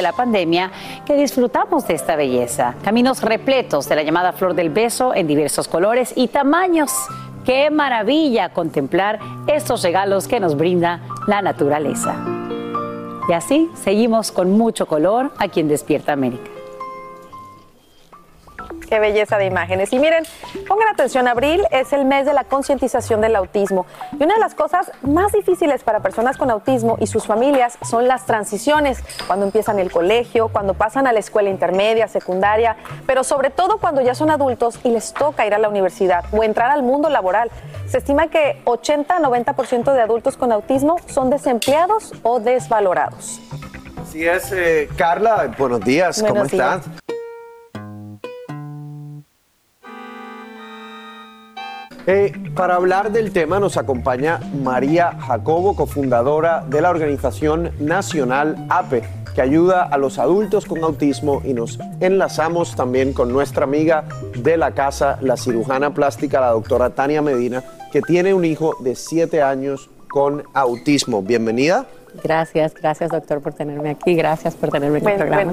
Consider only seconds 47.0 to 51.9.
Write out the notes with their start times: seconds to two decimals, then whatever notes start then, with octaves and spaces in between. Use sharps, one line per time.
47.09 A#4
47.75 G#2
48.24 B4
48.49 D3
49.84 A3 B3 G4 G#4 B4 G5
50.58 A#4 D#5 D#6
51.56 B3 F#4 G#4 G5 A5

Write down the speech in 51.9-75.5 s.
Eh, para hablar del tema nos acompaña María Jacobo, cofundadora de la organización nacional APE, que ayuda a los adultos con autismo y nos enlazamos también con nuestra amiga de la casa, la cirujana plástica, la doctora Tania Medina, que tiene un hijo de 7 años con autismo. Bienvenida. Gracias, gracias doctor por tenerme aquí, gracias por tenerme en el programa.